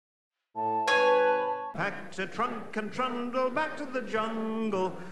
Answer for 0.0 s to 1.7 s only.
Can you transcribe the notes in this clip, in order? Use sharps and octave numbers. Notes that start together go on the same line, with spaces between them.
A2 A5
G#2 C3 B4 C#5 G#5